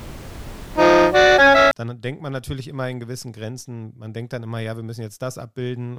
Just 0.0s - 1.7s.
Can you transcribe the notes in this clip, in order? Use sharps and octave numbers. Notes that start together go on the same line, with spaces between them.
F3 D#4
F#4 D5
C#4 G#5
C#4 E5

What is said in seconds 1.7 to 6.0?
dann denkt man natürlich immer in gewissen Grenzen. Man denkt dann immer, ja, wir müssen jetzt das abbilden